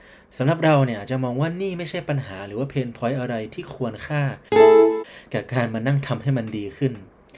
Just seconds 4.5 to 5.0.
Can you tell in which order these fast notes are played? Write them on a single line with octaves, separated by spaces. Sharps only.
G#4 A4 E4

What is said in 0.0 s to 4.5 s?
สำหรับเราเนี่ยจะมองว่านี่ไม่ใช่ปัญหาหรือว่า pain point อะไรที่ควรค่า